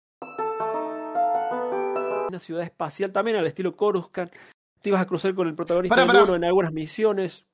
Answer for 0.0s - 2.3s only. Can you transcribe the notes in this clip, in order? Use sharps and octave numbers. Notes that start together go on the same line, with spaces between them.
E6
A4
A3
D#4
F5
F#5
B3
G4
E5
G#3